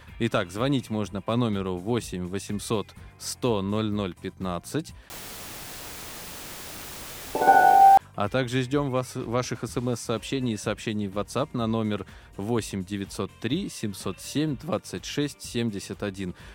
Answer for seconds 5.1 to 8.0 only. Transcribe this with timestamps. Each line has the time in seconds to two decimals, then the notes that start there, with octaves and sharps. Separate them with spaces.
7.35 A5
7.41 F#5
7.47 G5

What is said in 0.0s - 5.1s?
Итак, звонить можно по номеру 8 800 100 00 15,